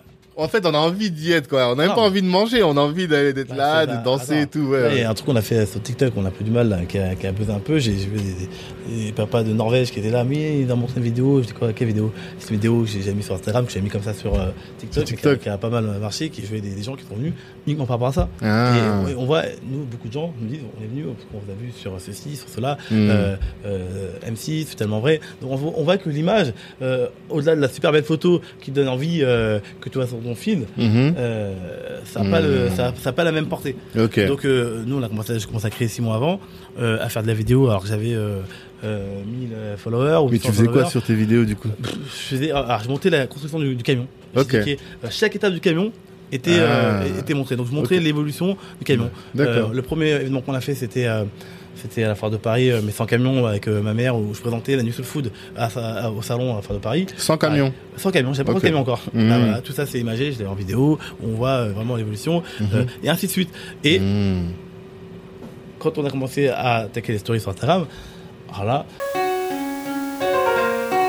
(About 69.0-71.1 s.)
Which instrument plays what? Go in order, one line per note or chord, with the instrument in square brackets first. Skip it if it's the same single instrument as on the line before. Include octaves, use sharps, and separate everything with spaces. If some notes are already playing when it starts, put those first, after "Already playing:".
Already playing: [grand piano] C#5
[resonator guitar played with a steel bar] F#4
C#4
C#4
[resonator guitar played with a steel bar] F#4 [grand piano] C#5
[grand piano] C5
A#4
[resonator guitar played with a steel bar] A#3 [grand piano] C5
[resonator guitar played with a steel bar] F#4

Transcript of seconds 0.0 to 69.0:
en fait, on a envie d'y être, quoi. On n'a même pas envie de manger, on a envie d'aller, d'être Bah, là, de danser et tout, ouais. Il y a un truc qu'on a fait sur TikTok, on a plus du mal, là, qui a, qui a buzzé un peu. J'ai vu des, des, des papas de Norvège qui étaient là, mais il a montré une vidéo. Je dis quoi, quelle vidéo? C'est une vidéo que j'ai jamais mis sur Instagram, que j'ai mis comme ça sur euh, TikTok, qui a- TikTok. Qui, a, pas mal marché, qui jouait des, des gens qui sont venus uniquement par rapport à ça. Ah. Et on, on voit, nous, beaucoup de gens nous disent, on est venus parce qu'on vous a vu sur ceci, sur cela, Mm. euh, euh, M6, c'est tellement vrai. Donc on, voit- on voit que l'image, euh, au-delà de la super belle photo qui donne envie euh, que tu vois sur ton fil, Mhm. euh, ça n'a pas, le- Mm. ça, ça a pas la même portée. Ok. Donc euh, nous on a commencé, j'ai commencé à créer six mois avant, euh, à faire de la vidéo alors que j'avais euh, euh, 1000 followers ou Mais 800 tu faisais quoi sur tes vidéos, du coup Je faisais, alors je montais la construction du, du camion. Ok. J'expliquais, euh, chaque étape du camion était Ah. euh, était montrée. Donc je montrais l'évolution du camion. D'accord. Euh, le premier événement qu'on a fait c'était euh, c'était à la foire de Paris, euh, mais sans camion avec euh, ma mère où je présentais la New Soul Food à, au salon à la foire de Paris. Sans camion. Sans camion, j'ai pas Ok. de camion encore. Mhm. Ah, voilà, tout ça c'est imagé, je l'ai en vidéo, on voit euh, vraiment l'évolution euh, et ainsi de suite. Et Mhm. quand on a commencé à attaquer les stories sur Instagram, alors là,